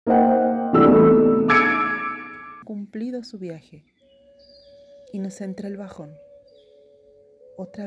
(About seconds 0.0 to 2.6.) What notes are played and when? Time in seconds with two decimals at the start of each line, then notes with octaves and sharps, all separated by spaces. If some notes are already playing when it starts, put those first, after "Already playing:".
0.07 A#3 D#4 C5 D#5 F#5 G5
0.73 C3 E3 G3 A3 D4 E6
0.86 A3 B3 D#4
1.48 D6 E6 G#6 C#7 D7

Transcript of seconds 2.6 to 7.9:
cumplido su viaje y nos entra el bajón. Otra